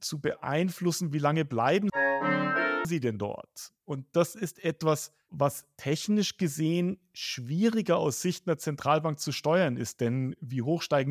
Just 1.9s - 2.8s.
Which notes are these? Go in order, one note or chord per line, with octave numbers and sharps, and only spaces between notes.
C#3 C#5 G#5 A#5
D3 F#3 C4
A3 C4 D4 F4 A4 A#4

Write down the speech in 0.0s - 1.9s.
zu beeinflussen, wie lange bleiben